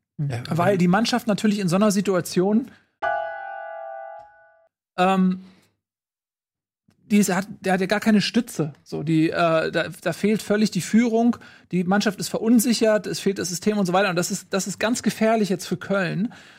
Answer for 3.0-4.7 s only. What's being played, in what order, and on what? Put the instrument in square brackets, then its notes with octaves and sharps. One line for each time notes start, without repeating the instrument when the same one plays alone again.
[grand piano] E5 F5 G5 G#5 D6 F#6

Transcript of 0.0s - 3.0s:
Mhm. Ja, weil die Mannschaft natürlich in so einer Situation